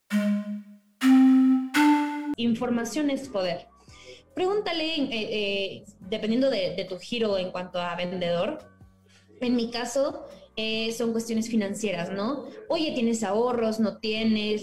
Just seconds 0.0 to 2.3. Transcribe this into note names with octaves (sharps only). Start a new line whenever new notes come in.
G#3
C4
D4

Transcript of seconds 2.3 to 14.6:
Información es poder. Pregúntale, eh, eh, dependiendo de, de tu giro en cuanto a vendedor, en mi caso, eh, son cuestiones financieras, ¿no? Oye, ¿tienes ahorros? ¿No tienes?